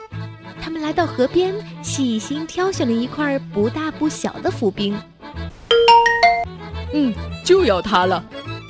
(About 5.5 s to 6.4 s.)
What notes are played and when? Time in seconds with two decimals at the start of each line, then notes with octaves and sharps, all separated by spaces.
5.71 A#4
5.88 A#5
6.06 A#6
6.23 F5